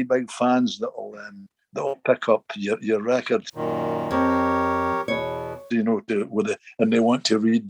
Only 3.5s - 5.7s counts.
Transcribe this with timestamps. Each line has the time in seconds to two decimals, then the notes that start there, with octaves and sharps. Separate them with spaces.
3.55 F#2 A#2 D#3
4.11 F2 G4 A#4 C#5
5.08 E2 B2 C#5